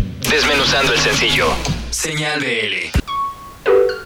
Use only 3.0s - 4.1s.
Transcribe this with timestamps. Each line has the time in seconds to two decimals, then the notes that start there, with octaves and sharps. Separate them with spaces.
3.08 C#6
3.66 F#4 G4 A4 B4
3.89 F6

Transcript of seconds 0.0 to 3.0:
Desmenuzando el sencillo. Señal BL.